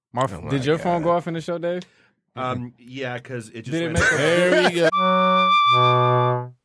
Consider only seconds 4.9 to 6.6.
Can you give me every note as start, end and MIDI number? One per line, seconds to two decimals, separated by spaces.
4.92 5.49 54
4.92 6.29 86
5.68 6.46 47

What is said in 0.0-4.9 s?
My, Oh my did your phone go off in the show, Dave? Um, yeah, because it just Did it make a There we go.